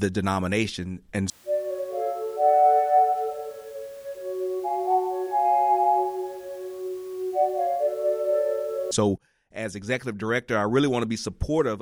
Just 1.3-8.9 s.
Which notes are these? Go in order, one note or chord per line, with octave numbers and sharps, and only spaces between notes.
F#4 D5
C#5
A4 C#5 F5
A4 D5 F#5
A4
C#5
C#5
F#4
F#4 F5 G#5
F#5 A5
C#5
F5 G#5
F#4
C#5
F#4
F#4
F#4 D5 F#5
C#5 F5
A4 D5
D5
C#5 D5
F#4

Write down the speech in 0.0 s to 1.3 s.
the denomination. And